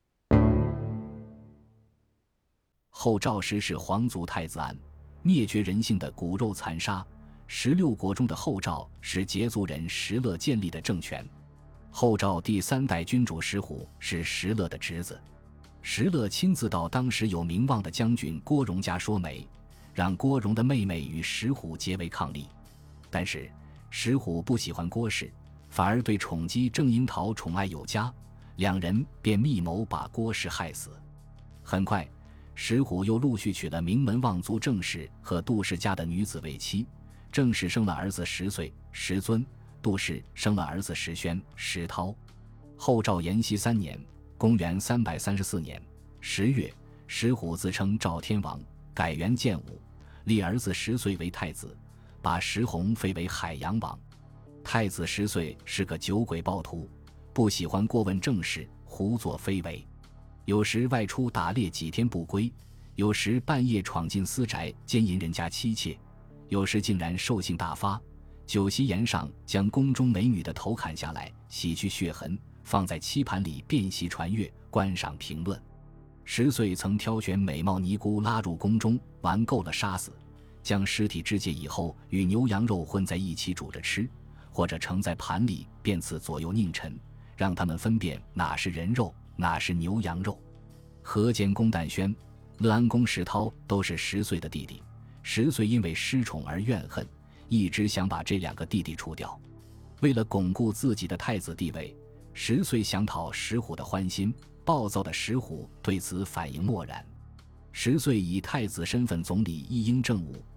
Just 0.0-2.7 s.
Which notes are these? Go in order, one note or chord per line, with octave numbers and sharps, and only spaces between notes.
D2 A2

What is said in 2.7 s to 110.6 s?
后赵时是皇族太子案，灭绝人性的骨肉残杀。十六国中的后赵是羯族人石勒建立的政权。后赵第三代君主石虎是石勒的侄子。石勒亲自到当时有名望的将军郭荣家说媒，让郭荣的妹妹与石虎结为伉俪。但是石虎不喜欢郭氏，反而对宠姬郑樱桃宠爱有加，两人便密谋把郭氏害死。很快，石虎又陆续娶了名门望族郑氏和杜氏家的女子为妻。郑氏生了儿子十岁石尊，杜氏生了儿子石宣石涛。后赵延熙三年（公元三百三十四年）十月，石虎自称赵天王，改元建武，立儿子十岁为太子，把石弘废为海阳王。太子十岁是个酒鬼暴徒，不喜欢过问政事，胡作非为，有时外出打猎几天不归，有时半夜闯进私宅奸淫人家妻妾。有时竟然兽性大发，酒席宴上将宫中美女的头砍下来，洗去血痕，放在漆盘里遍席传阅，观赏评论。十岁曾挑选美貌尼姑拉入宫中，玩够了杀死，将尸体肢解以后与牛羊肉混在一起煮着吃，或者盛在盘里，便赐左右佞臣，让他们分辨哪是人肉，哪是牛羊肉。河间公旦宣、乐安公石涛都是十岁的弟弟。十岁因为失宠而怨恨，一直想把这两个弟弟除掉。为了巩固自己的太子地位，十岁想讨石虎的欢心。暴躁的石虎对此反应漠然。十岁以太子身份总理一应政务，